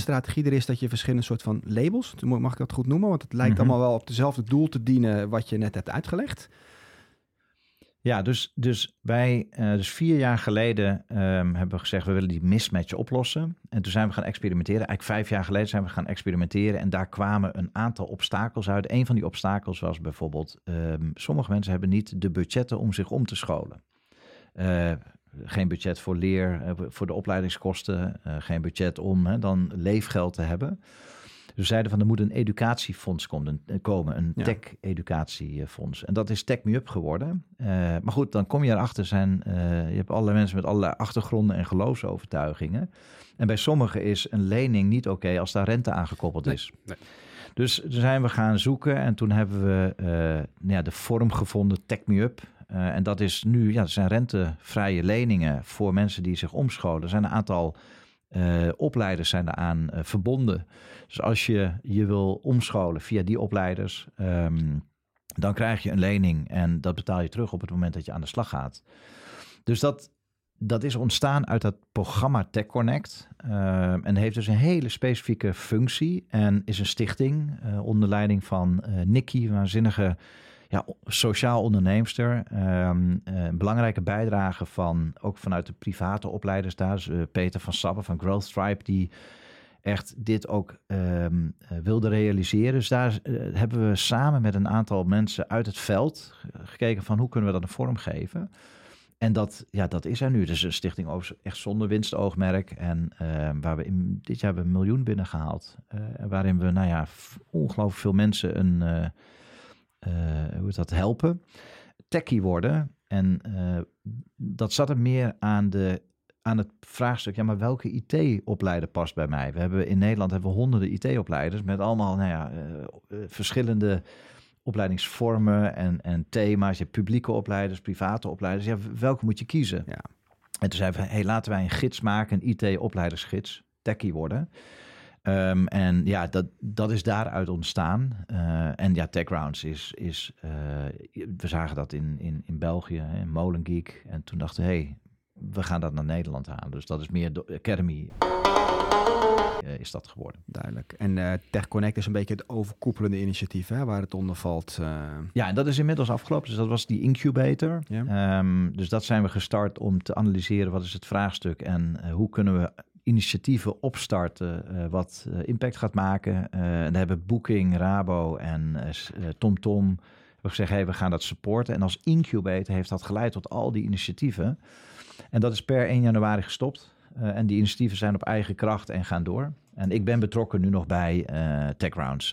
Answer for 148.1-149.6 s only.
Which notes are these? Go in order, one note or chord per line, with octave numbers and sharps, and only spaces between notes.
F#3
G3
G#3
F#3
G3
G#3
A#3
A3
G#3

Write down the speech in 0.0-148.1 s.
strategie er is dat je verschillende soort van labels, mag ik dat goed noemen, want het lijkt mhm. allemaal wel op dezelfde doel te dienen wat je net hebt uitgelegd. Ja, dus, dus wij, uh, dus vier jaar geleden um, hebben we gezegd, we willen die mismatch oplossen. En toen zijn we gaan experimenteren. Eigenlijk vijf jaar geleden zijn we gaan experimenteren. En daar kwamen een aantal obstakels uit. Een van die obstakels was bijvoorbeeld, um, sommige mensen hebben niet de budgetten om zich om te scholen. Uh, geen budget voor leer, uh, voor de opleidingskosten. geen budget om dan leefgeld te hebben. Dus we zeiden van er moet een educatiefonds komen, komen een tech-educatiefonds. En dat is Tech Me Up geworden. Uh, maar goed, dan kom je erachter, zijn, uh, je hebt allerlei mensen met allerlei achtergronden en geloofsovertuigingen. En bij sommigen is een lening niet oké als daar rente aan gekoppeld is. Nee. Dus toen zijn we gaan zoeken en toen hebben we uh, nou ja, de vorm gevonden, Tech Me Up. en dat is nu, ja, dat zijn rentevrije leningen voor mensen die zich omscholen. Er zijn een aantal uh, opleiders zijn daaraan uh, verbonden. Dus als je je wil omscholen via die opleiders, um, dan krijg je een lening en dat betaal je terug op het moment dat je aan de slag gaat. Dus dat, dat is ontstaan uit dat programma Tech Connect uh, en heeft dus een hele specifieke functie en is een stichting onder leiding van Nicky, een waanzinnige ja, sociaal onderneemster. Een belangrijke bijdrage van ook vanuit de private opleiders daar. Dus, uh, Peter van Sabbe van Growth Stripe, die echt dit ook um, wilde realiseren. Dus daar hebben we samen met een aantal mensen uit het veld gekeken van hoe kunnen we dat een vorm geven. En dat, ja, dat is er nu. Dus een stichting echt zonder winstoogmerk. En uh, waar we in, dit jaar hebben een miljoen binnengehaald. Uh, waarin we, nou ja, ongelooflijk veel mensen een hoe is dat, helpen, techie worden. En uh, dat zat er meer aan, de, aan het vraagstuk, ja, maar welke IT-opleider past bij mij? We hebben in Nederland hebben we honderden IT-opleiders met allemaal nou ja, uh, verschillende opleidingsvormen en, en thema's. Je hebt publieke opleiders, private opleiders. Ja, welke moet je kiezen? Ja. En toen zeiden we, hey, laten wij een gids maken, een IT-opleidersgids, techie worden. Um, en ja, dat, dat is daaruit ontstaan. Uh, en ja, TechRounds is, is uh, we zagen dat in, in, in België, in Molengeek. En toen dachten we, hey, we gaan dat naar Nederland halen. Dus dat is meer de Academy